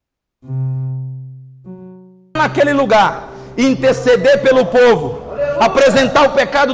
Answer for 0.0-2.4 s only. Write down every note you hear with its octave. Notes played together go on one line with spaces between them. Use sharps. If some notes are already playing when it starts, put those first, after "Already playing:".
C3
F#3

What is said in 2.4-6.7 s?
naquele lugar e interceder pelo povo, apresentar o pecado